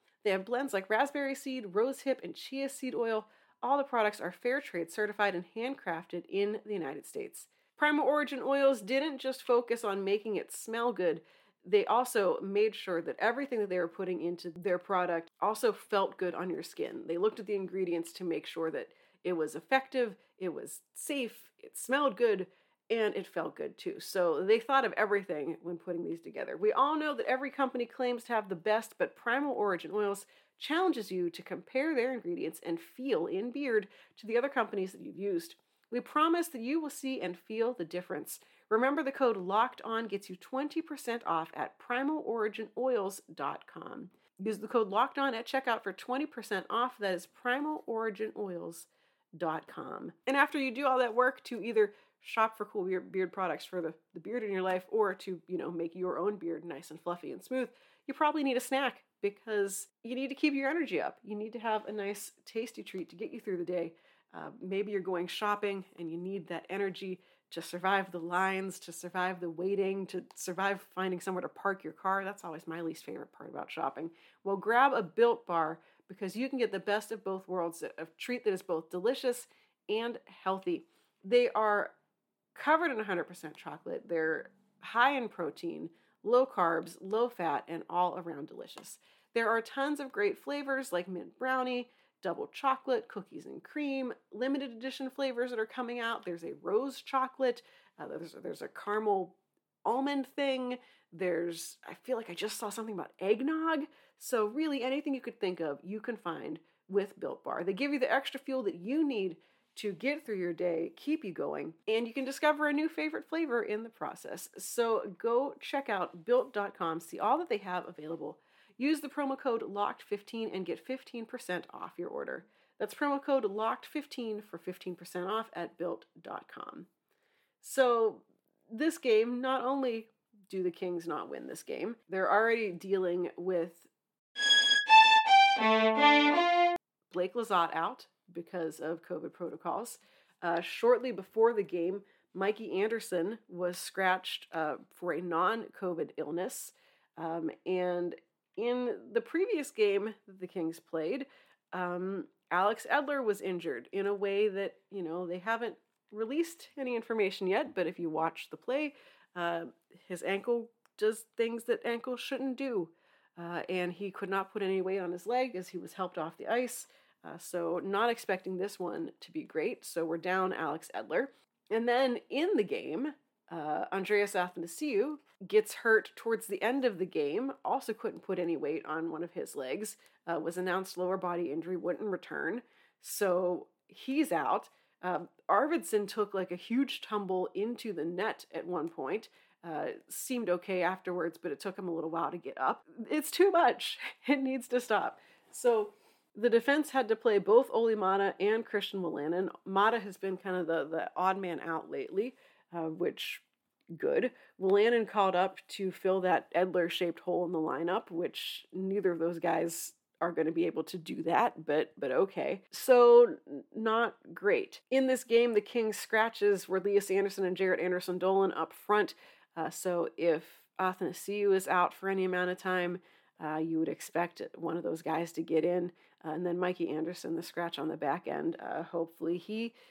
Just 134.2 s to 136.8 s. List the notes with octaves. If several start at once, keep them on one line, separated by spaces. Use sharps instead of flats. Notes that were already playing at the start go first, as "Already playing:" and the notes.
G#6
A5
G5
A3
D4
F4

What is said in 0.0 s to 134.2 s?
They have blends like raspberry seed, rose hip, and chia seed oil. All the products are fair trade certified and handcrafted in the United States. Primal Origin Oils didn't just focus on making it smell good, they also made sure that everything that they were putting into their product also felt good on your skin. They looked at the ingredients to make sure that it was effective, it was safe, it smelled good, and it felt good too. So they thought of everything when putting these together. We all know that every company claims to have the best, but Primal Origin Oils challenges you to compare their ingredients and feel in beard to the other companies that you've used. We promise that you will see and feel the difference. Remember the code LOCKED ON gets you 20% off at primaloriginoils.com. Use the code LOCKED ON at checkout for 20% off. That is primaloriginoils.com. And after you do all that work to either shop for cool beard products for the, the beard in your life or to, you know, make your own beard nice and fluffy and smooth, you probably need a snack because you need to keep your energy up. You need to have a nice, tasty treat to get you through the day. Uh, maybe you're going shopping and you need that energy to survive the lines, to survive the waiting, to survive finding somewhere to park your car. That's always my least favorite part about shopping. Well, grab a built bar because you can get the best of both worlds a treat that is both delicious and healthy. They are covered in 100% chocolate. They're high in protein, low carbs, low fat, and all around delicious. There are tons of great flavors like mint brownie, double chocolate, cookies and cream, limited edition flavors that are coming out. There's a rose chocolate, uh, there's, there's a caramel almond thing. There's, I feel like I just saw something about eggnog. So, really, anything you could think of, you can find with Built Bar. They give you the extra fuel that you need to get through your day, keep you going, and you can discover a new favorite flavor in the process. So, go check out built.com, see all that they have available. Use the promo code LOCKED15 and get 15% off your order. That's promo code LOCKED15 for 15% off at built.com. So, this game, not only do the Kings not win this game, they're already dealing with